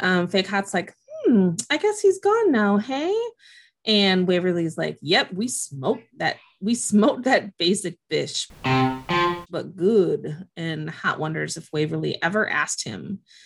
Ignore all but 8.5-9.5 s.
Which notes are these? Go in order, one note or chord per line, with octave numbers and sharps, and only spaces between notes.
C3
F3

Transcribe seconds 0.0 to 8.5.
um, Fake Haught's like, hmm, I guess he's gone now. Hey. And Waverly's like, yep, we smoked that. We smoked that basic fish,